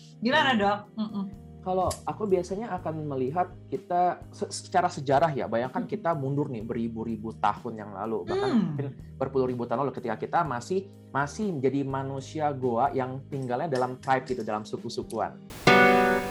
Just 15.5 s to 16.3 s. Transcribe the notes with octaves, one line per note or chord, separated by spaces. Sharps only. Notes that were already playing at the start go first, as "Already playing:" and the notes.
F#3 G3 B3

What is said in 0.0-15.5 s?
gimana hmm. dok? Mm -mm kalau aku biasanya akan melihat kita secara sejarah ya, bayangkan kita mundur nih beribu-ribu tahun yang lalu, bahkan hmm. mungkin berpuluh ribu tahun lalu ketika kita masih masih menjadi manusia goa yang tinggalnya dalam tribe gitu, dalam suku-sukuan.